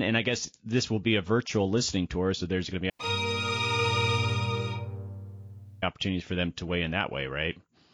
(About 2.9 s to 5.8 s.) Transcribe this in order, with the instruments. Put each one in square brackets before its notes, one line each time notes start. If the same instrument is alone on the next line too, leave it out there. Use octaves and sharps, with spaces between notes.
[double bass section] G2 A#2 [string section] A#4 D#6